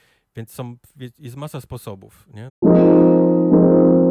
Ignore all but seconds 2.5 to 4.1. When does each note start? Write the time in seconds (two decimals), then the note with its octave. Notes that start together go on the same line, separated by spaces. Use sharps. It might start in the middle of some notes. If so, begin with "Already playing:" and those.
2.62 F3 G#3 C4 D#4 A#4
3.50 F3 G#3 C4 D#4 A#4